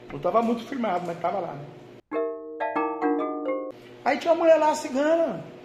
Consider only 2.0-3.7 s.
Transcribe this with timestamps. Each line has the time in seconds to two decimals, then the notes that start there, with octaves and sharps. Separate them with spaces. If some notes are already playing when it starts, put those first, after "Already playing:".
2.11 D#4 G4 A#4 E5
2.60 D5 E5 F5 A5
2.75 D#4 E4 A#4 G5 A#5 D6
3.01 D4 D#4 F4 A#4 F#5 C#6
3.19 F#4 G#4 D#5
3.45 G4 C5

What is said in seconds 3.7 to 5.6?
Aí tinha uma mulher lá, cigana,